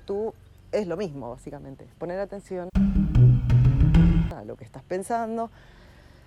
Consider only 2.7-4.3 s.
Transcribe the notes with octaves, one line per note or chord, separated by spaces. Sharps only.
G3
D#3
B2
A#2
C#3
D#3
E3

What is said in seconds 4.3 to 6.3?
a lo que estás pensando,